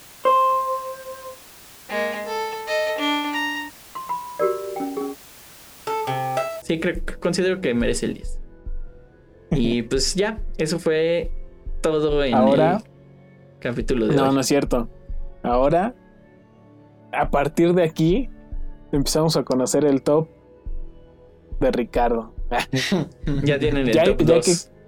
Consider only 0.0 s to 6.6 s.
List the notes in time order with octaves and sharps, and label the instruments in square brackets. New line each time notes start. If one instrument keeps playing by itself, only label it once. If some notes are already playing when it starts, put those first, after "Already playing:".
[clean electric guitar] C5
[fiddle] G#3 A#3
A4
A4 D#5
D4
A#5
[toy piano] C6
B5
F#4 G4 A#4 D5
C#4 G5
C#4 G#4
[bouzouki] A4
C3
E5